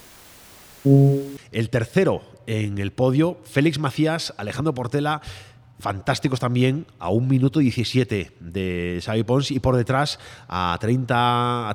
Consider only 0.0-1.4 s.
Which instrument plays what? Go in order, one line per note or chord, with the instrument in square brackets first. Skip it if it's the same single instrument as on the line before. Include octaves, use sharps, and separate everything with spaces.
[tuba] C#3